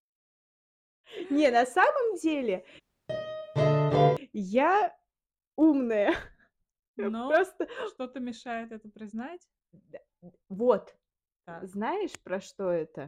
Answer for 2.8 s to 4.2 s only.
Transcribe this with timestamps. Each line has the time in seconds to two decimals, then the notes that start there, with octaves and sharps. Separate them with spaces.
3.09 D#5
3.56 D3 D4 E4 G#4 D#5 E5
3.90 D2 D3 G4 B4 F5